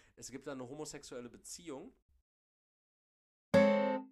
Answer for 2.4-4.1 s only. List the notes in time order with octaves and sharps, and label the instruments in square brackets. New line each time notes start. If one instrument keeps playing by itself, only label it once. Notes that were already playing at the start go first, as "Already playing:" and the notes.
[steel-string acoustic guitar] G#3 C4 A4 [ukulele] C#5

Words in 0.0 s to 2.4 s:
es gibt da eine homosexuelle Beziehung